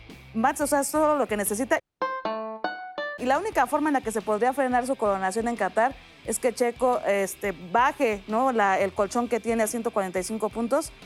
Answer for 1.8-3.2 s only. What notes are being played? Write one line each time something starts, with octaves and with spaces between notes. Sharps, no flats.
C5
A3
F#5
D5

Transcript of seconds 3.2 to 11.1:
Y la única forma en la que se podría frenar su coronación en Qatar es que Checo este, baje ¿no? El colchón que tiene a 145 puntos,